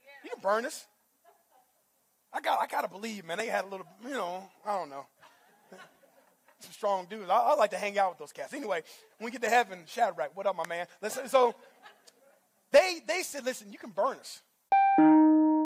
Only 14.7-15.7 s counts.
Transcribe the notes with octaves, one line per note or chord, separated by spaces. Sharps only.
G5
D#4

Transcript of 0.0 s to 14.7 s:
You can burn us. I got, I got to believe, man. They had a little, you know, I don't know. Some strong dudes. I, I like to hang out with those cats. Anyway, when we get to heaven, Shadrach, what up, my man? Listen, so they, they said, listen, you can burn us.